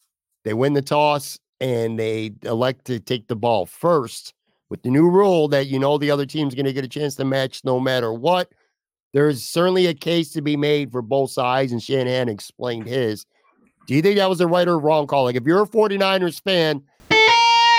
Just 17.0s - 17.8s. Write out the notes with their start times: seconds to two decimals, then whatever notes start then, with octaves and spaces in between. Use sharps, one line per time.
17.12 A4
17.28 A#4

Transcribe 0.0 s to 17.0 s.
they win the toss and they elect to take the ball first with the new rule that you know the other team's going to get a chance to match no matter what there's certainly a case to be made for both sides, and Shanahan explained his. Do you think that was a right or wrong call? Like, if you're a 49ers fan